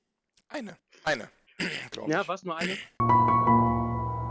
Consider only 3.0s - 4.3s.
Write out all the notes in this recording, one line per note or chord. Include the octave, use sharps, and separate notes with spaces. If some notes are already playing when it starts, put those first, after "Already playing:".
Already playing: A#2 C#6
B5
C#6
A#2 B5